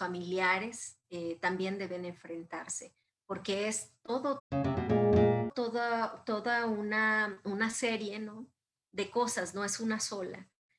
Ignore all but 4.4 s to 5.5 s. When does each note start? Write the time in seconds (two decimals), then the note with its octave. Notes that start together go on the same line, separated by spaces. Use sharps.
4.52 C#3
4.64 C3
4.77 B2
4.89 A#2 G#3
5.13 B2
5.16 A#2